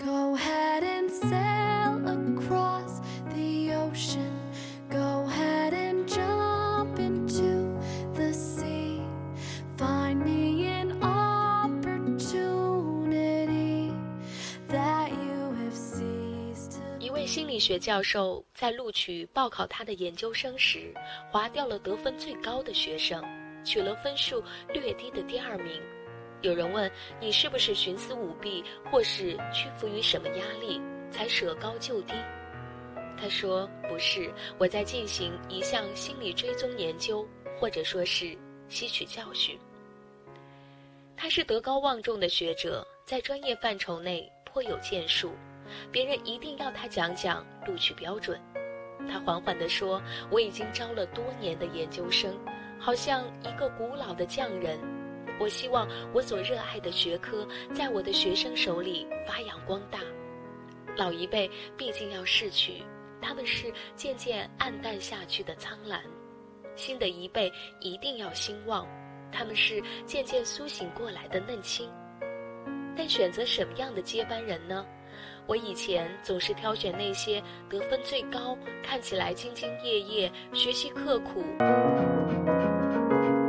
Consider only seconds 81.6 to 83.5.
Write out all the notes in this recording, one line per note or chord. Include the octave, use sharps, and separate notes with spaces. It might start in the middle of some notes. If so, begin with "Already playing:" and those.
Already playing: A#2 D#5 F#5
B3
C#3
F2
D#3
F2
C#4 B4 D#5
G#3
C#4
A#3
C#3 G#4 B4
C#3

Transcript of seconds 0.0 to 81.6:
Go ahead 学教授在录取报考他的研究生时，划掉了得分最高的学生，取了分数略低的第二名。有人问你是不是徇私舞弊，或是屈服于什么压力才舍高就低？他说不是，我在进行一项心理追踪研究，或者说是吸取教训。他是德高望重的学者，在专业范畴内颇有建树，别人一定要他讲讲录取标准。他缓缓地说：“我已经招了多年的研究生，好像一个古老的匠人。我希望我所热爱的学科在我的学生手里发扬光大。老一辈毕竟要逝去，他们是渐渐暗淡下去的苍蓝；新的一辈一定要兴旺，他们是渐渐苏醒过来的嫩青。但选择什么样的接班人呢？我以前总是挑选那些得分最高、看起来兢兢业业、学习刻苦、